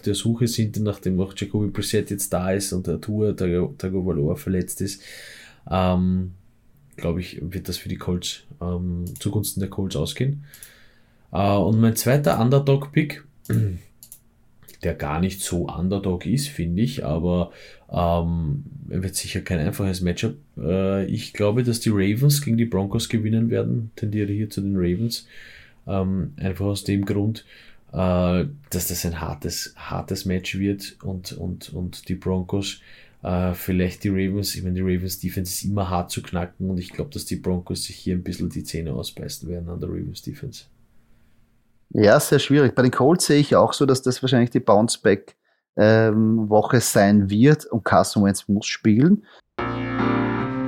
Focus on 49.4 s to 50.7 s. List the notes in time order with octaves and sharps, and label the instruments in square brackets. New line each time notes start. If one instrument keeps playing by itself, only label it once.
[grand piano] A#1 [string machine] C4
[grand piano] A#2 G3 D4 [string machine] C4
[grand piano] C3